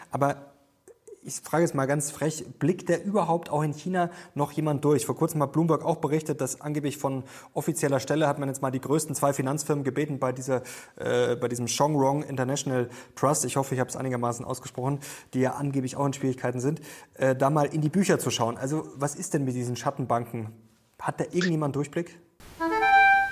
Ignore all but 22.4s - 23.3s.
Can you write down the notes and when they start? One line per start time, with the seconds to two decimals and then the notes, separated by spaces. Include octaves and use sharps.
22.60 E4
22.71 A4
22.82 G5
22.92 G5